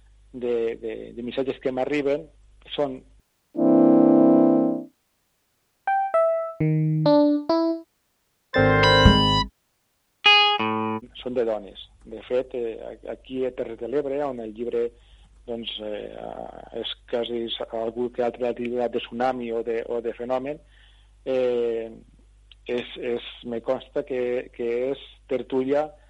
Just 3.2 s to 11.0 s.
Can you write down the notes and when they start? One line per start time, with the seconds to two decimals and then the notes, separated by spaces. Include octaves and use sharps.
3.58 E3 A#3 C4 D4 E4
5.87 G5
6.14 E5
6.60 D#3
7.06 D4
7.49 E4
8.54 G#1 D3 C4 A#4 C5 A6
8.84 B5
9.05 G#3
10.26 G#4
10.60 A2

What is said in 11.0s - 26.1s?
són de dones. De fet, eh, aquí a Terres de l'Ebre, on el llibre doncs, eh, és quasi algú que ha titlat de tsunami o de, o de fenomen, eh, és, és, me consta que, que és tertúlia